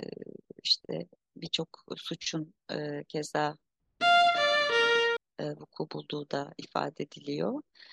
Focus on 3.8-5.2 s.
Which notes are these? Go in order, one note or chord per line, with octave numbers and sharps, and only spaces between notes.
F5
D5
A#4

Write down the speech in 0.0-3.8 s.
işte birçok suçun e, keza